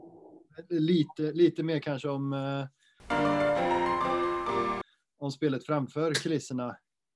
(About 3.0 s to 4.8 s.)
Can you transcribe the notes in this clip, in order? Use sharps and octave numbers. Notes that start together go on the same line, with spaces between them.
G2 D3 A#3 D4 F5
D5
F5
F1 F2 F3 C4
A#5
C6
F2 F3 C4 D6
C6
C2 A#2 G3 A#3 D6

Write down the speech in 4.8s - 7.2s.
om spelet framför kulisserna.